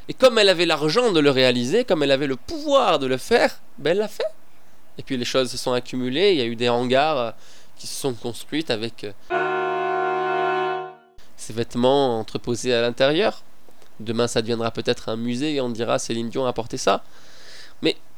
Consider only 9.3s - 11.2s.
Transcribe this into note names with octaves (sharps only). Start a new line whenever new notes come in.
D#3 A#3 F4 F#4